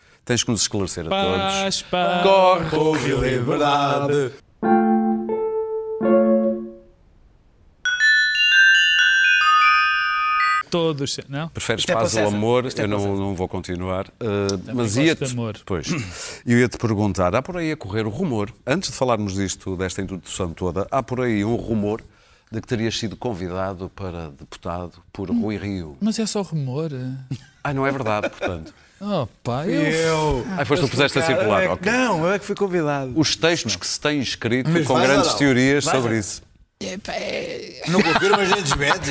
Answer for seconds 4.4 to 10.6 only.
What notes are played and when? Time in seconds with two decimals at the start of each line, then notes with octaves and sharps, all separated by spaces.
4.63 A3 F4 G5
5.29 A4
6.01 A3 F4 C#5
7.85 F#6
8.00 A6
8.35 F7
8.52 G6
8.75 F#7
8.99 F#6
9.24 D#7
9.41 D#6
9.62 D7
10.40 B6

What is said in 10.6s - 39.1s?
Todos, não? Preferes é paz ou amor? É eu não, não vou continuar. Uh, mas ia-te. Pois. Eu ia-te perguntar: há por aí a correr o rumor, antes de falarmos disto, desta introdução toda, há por aí um rumor de que terias sido convidado para deputado por Rui Rio. Mas é só rumor. Ah, não é verdade, portanto. Oh, pá, eu. eu... Ah, foste tu puseste a circular. É, okay. Não, eu é que fui convidado. Os textos que se têm escrito mas com grandes teorias vai, sobre vai. isso. É, Não confirma, mas nem desmete.